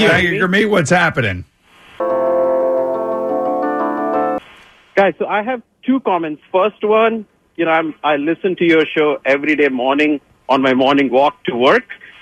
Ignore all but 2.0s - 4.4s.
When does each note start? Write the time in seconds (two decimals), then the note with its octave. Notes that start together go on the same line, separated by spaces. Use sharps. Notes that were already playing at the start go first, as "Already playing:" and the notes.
Already playing: F3 A3 E4
2.10 C3
2.26 F3
2.44 C3
2.60 A3
2.77 C3
2.94 A3
3.12 A3
3.29 D3
3.45 D3
3.62 A3 D4
3.79 A3 E4
3.97 D3
4.13 D3 A4 C5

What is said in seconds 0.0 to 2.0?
For Thank you. me. me. What's happening?